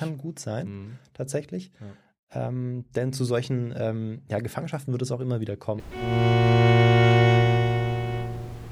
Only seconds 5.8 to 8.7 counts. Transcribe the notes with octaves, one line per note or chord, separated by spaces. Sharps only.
A#2 F#4